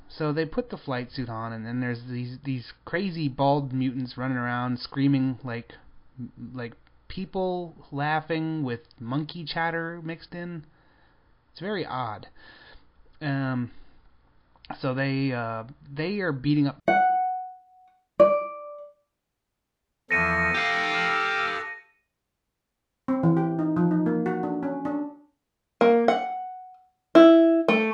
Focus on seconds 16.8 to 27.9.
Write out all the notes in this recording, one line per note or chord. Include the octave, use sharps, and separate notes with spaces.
F#5
D5
E2 E3 F3 A4 A#6 C#7 D#7
G4 F5 D6
D6 E6 F6
C4
E3
G4
D#4
F3
D#4
A#3
F#4
D4
C#4
D4
A#3
F#5
E4
A3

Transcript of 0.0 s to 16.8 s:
so they put the flight suit on, and then there's these these crazy bald mutants running around screaming like like people laughing with monkey chatter mixed in. It's very odd. Um, so they uh, they are beating up